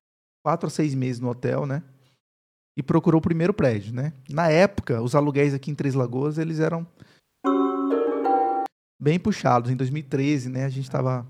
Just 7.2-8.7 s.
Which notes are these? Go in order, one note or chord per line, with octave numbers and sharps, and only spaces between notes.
C#4 F#4 G4 C#5 C#6 E6
D#4 E4 A4 A#4 D5 D#5
D4 G#4
E4 F4 B4 F5 G5